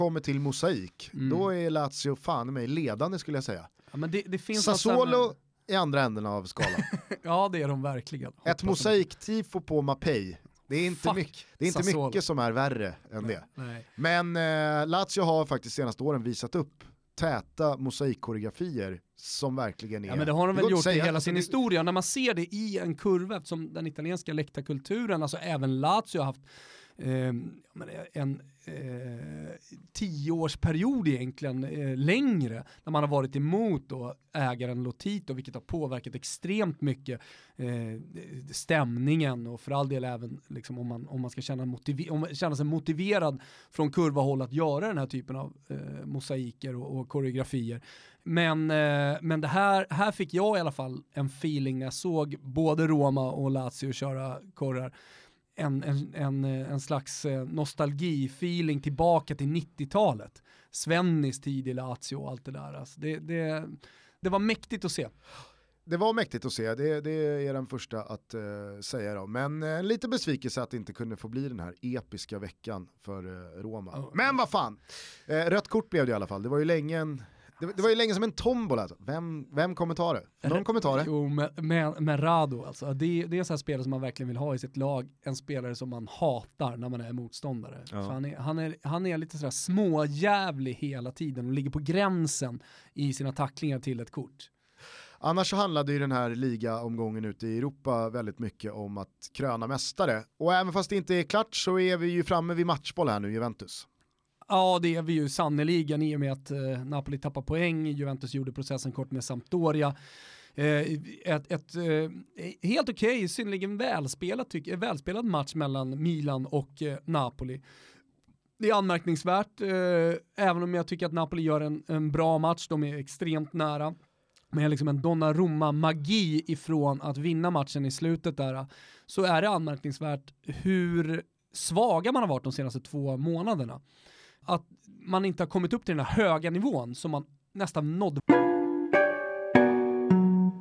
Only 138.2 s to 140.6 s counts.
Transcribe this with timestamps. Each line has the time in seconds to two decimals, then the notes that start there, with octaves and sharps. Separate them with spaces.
138.29 D4 F4 B4 G#5
138.93 G4 C#5 D5 G5 G#5
139.55 B3 F#4 A#4 D5 G#5
140.10 F#3